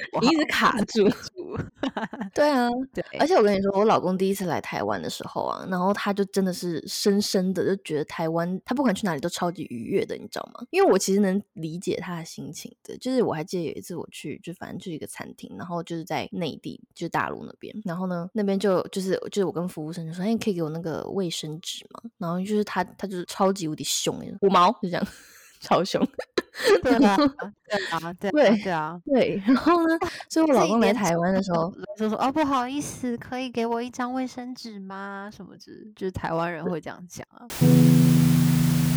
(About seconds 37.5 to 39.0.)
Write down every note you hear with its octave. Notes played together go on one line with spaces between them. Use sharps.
C#3 E3 B3